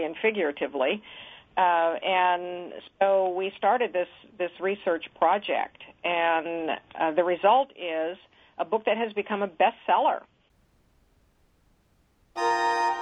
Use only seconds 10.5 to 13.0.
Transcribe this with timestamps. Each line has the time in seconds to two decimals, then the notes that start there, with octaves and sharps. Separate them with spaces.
12.37 F4 A#4 G5 A#5 D#6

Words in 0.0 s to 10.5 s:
and figuratively. Uh, and so we started this this research project, and uh, the result is a book that has become a bestseller,